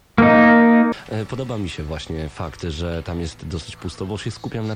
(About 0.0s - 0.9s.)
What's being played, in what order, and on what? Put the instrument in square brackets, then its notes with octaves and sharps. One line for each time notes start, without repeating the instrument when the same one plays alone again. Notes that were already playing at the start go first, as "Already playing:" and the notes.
[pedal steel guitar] A#3 D#4